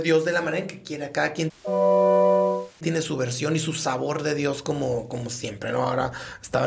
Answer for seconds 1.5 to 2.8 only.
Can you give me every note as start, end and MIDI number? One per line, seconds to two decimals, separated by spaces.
1.66 2.60 54
1.66 2.60 66
1.66 2.60 71
1.66 2.60 74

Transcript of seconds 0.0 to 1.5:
Dios de la manera en que quiera. Cada quien